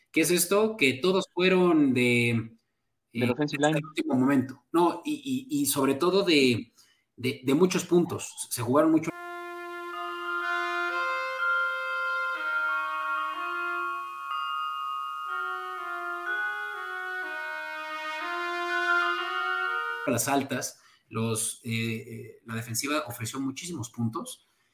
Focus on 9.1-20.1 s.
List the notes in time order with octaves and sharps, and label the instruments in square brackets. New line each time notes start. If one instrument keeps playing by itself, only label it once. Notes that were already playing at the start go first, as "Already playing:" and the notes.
Already playing: [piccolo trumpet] F4
[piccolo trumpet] F4 [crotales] D#6
[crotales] D#6
F6
[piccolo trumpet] F4 [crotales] F#6
[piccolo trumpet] C5
[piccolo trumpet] C5 [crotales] F6
[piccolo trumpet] D#4 [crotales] F6
[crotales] F6
C#6
D#6
F6
D#6
[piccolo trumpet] F4 [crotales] C#6
[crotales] D#6
[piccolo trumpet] F#4 [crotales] F6
[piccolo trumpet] F4
[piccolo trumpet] G#4 [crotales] F#6
[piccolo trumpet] F#4
D#4
F4
[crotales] F#6
F6
D#6
[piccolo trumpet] F#4 [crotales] D#6
[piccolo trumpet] A#4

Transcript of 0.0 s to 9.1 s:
¿Qué es esto? Que todos fueron de... De eh, último momento. No, y, sobre todo de, muchos puntos. Se jugaron mucho